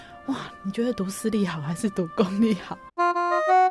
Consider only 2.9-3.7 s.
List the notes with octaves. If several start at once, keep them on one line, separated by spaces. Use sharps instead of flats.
F4
F4
D#5
F#4